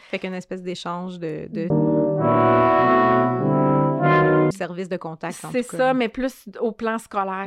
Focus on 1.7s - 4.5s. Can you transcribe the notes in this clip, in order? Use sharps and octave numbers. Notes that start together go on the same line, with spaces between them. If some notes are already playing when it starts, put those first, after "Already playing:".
Already playing: D#3 G3 A#3 D4
A#2 F#3 B3 D4 E4 F#4
B2 F#3 A3 C4 E4
D3 G3 C4 E4
D#3 F#3 B3 D#4 F4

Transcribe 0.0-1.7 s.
Fait qu'une espèce d'échange de, de mm.